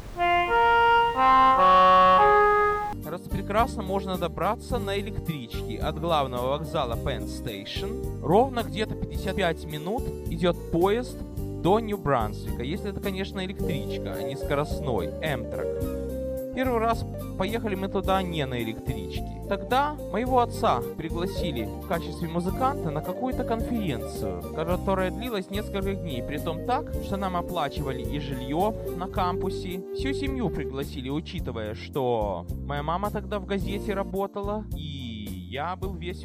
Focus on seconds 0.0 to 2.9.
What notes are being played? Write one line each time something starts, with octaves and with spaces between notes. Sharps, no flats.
F4
A#4
C4
F#3
G#4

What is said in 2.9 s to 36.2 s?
распрекрасно можно добраться на электричке от главного вокзала Penn Station. Ровно где-то 55 минут идет поезд до Нью-Брансвика, если это, конечно, электричка, а не скоростной, Amtrak. Первый раз поехали мы туда не на электричке. Тогда моего отца пригласили в качестве музыканта на какую-то конференцию, которая длилась несколько дней, при том так, что нам оплачивали и жилье на кампусе. Всю семью пригласили, учитывая, что моя мама тогда в газете работала, и я был весь